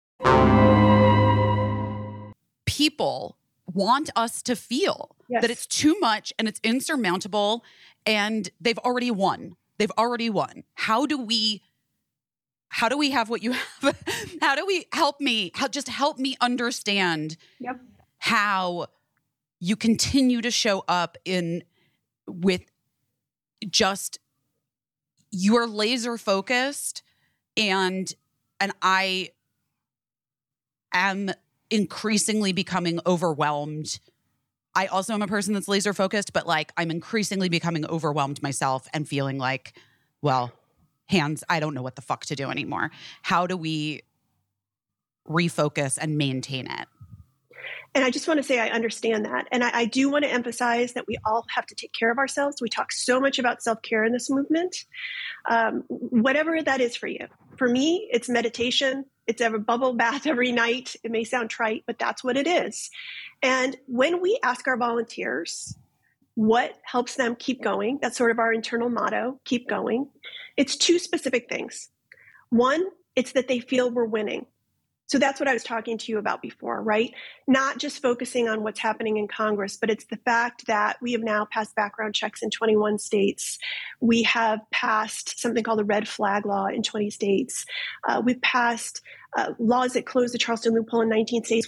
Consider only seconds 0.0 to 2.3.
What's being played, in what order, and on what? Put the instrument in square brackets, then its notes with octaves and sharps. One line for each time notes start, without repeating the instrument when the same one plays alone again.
[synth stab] D2 C3 [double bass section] G#2 [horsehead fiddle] C5 B5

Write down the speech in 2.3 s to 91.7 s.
people want us to feel yes. that it's too much and it's insurmountable and they've already won they've already won how do we how do we have what you have how do we help me how just help me understand yep. how you continue to show up in with just you're laser focused and and I am increasingly becoming overwhelmed. I also am a person that's laser focused, but like I'm increasingly becoming overwhelmed myself and feeling like, well, hands, I don't know what the fuck to do anymore. How do we refocus and maintain it? And I just want to say I understand that. And I, I, do want to emphasize that we all have to take care of ourselves. We talk so much about self care in this movement, um, whatever that is for you. For me, it's meditation. It's a bubble bath every night. It may sound trite, but that's what it is. And when we ask our volunteers what helps them keep going, that's sort of our internal motto keep going. It's two specific things. One, it's that they feel we're winning so that's what I was talking to you about before, right? Not just focusing on what's happening in Congress, but it's the fact that we have now passed background checks in 21 states. We have passed something called the red flag law in 20 states. Uh, we've passed uh, laws that close the Charleston loophole in 19 states.